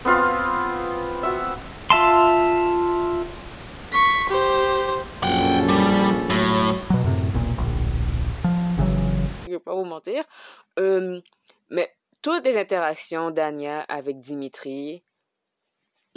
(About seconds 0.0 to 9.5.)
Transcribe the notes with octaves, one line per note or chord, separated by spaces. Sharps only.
B3 C4 F4 F5
F#4 E5
F4 E5 A5 C6
C#6 B6
G4 C5
A#1 F#2 C#4 A4 F#5 G5
G3
A2 F#3
B2 F#3
F#2 A2 C3
E1 B1 A#2
D1 A#1
F3
G1 C#3 E3 F#3